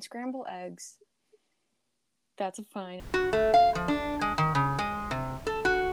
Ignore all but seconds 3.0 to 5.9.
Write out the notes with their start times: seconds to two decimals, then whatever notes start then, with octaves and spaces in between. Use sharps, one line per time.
3.14 F#4
3.33 A3
3.54 F5
3.75 F3
3.88 D4
4.21 G#3
4.38 D#3
4.55 C#3
4.79 G#3
5.11 C3
5.47 A4
5.65 F#4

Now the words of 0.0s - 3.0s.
scramble eggs, that's fine.